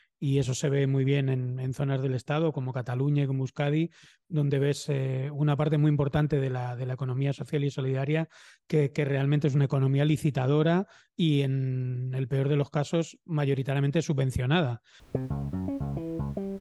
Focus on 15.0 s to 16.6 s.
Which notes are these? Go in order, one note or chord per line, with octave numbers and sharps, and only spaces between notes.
C3
C#2
F#2
C#4
C#2
E3
C#2
G3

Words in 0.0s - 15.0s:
y eso se ve muy bien en, zonas del Estado como Cataluña y como Euskadi, donde ves eh, una parte muy importante de la, de la economía social y solidaria que, realmente es una economía licitadora y en el peor de los casos mayoritariamente subvencionada,